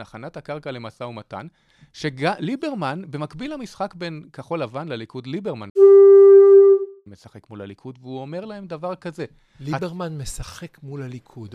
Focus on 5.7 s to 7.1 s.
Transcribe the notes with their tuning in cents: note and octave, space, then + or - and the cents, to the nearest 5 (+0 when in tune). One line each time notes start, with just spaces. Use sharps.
G4 +15